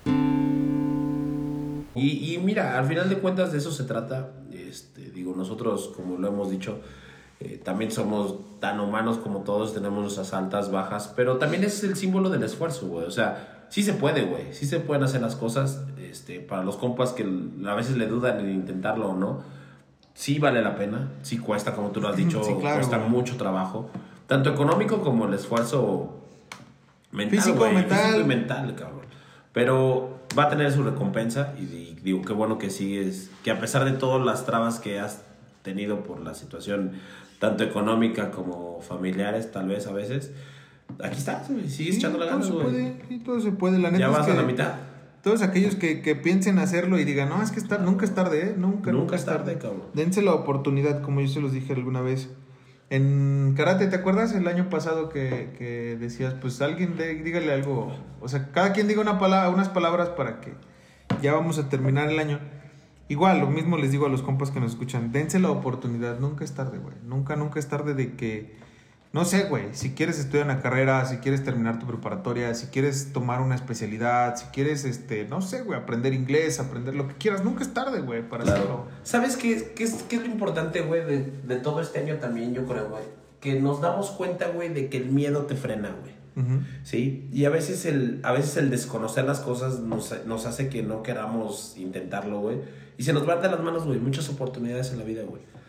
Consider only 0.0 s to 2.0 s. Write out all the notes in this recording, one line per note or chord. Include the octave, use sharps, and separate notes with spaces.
D3 C4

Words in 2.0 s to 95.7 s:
Y, y mira, al final de cuentas de eso se trata. Este, digo, nosotros, como lo hemos dicho, eh, también somos tan humanos como todos, tenemos nuestras altas, bajas, pero también es el símbolo del esfuerzo, güey. O sea, sí se puede, güey. Sí se pueden hacer las cosas. Este, para los compas que a veces le dudan en intentarlo o no, sí vale la pena. Sí cuesta, como tú lo has dicho, Sí, claro, cuesta güey. mucho trabajo. Tanto económico como el esfuerzo mental, Físico, güey, mental. físico y mental, cabrón. Pero va a tener su recompensa y, di- digo, qué bueno que sigues, que a pesar de todas las trabas que has tenido por la situación tanto económica como familiares, tal vez a veces, aquí estás, güey, sigues Sí, güey. puede, sí, todo se puede. La neta Ya es vas que a la mitad. Todos aquellos que, que piensen hacerlo y digan, no, es que está, nunca es tarde, ¿eh? Nunca, Nunca es tarde, cabrón. Dense la oportunidad, como yo se los dije alguna vez. En karate, ¿te acuerdas el año pasado que, que decías, pues alguien dígale algo? O sea, cada quien diga una palabra, unas palabras para que ya vamos a terminar el año. Igual, lo mismo les digo a los compas que nos escuchan, dense la oportunidad, nunca es tarde, güey. Nunca, nunca es tarde de que, no sé, güey, si quieres estudiar una carrera, si quieres terminar tu preparatoria, si quieres tomar una especialidad, si quieres, este, no sé, güey, aprender inglés, aprender lo que quieras, nunca es tarde, güey, para hacerlo. Claro. ¿Sabes qué, qué, es, qué es lo importante, güey, de, de todo este año también, yo creo, güey? Que nos damos cuenta, güey, de que el miedo te frena, güey. Sí, y a veces el, a veces el desconocer las cosas nos, nos hace que no queramos intentarlo, güey. Y se nos van de las manos, güey, muchas oportunidades en la vida, güey.